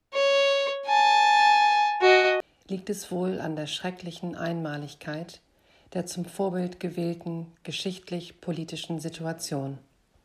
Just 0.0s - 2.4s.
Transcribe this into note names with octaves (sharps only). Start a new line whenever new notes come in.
C#5
G#5 A5
F#4 D#5